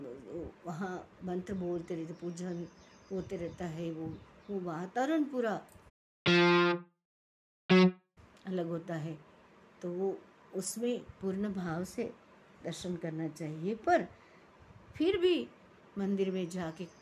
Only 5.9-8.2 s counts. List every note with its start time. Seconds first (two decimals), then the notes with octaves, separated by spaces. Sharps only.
6.27 F3
7.71 F#3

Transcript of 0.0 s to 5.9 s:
वहाँ मंत्र बोलते रहते, पूजन होते रहता है, वो वो वातावरण पूरा